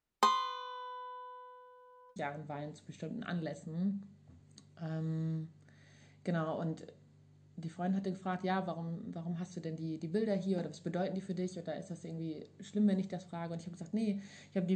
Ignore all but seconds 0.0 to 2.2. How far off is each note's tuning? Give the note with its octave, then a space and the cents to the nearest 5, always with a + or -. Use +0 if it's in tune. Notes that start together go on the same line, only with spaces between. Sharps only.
B4 +20 C6 +0 D#6 -25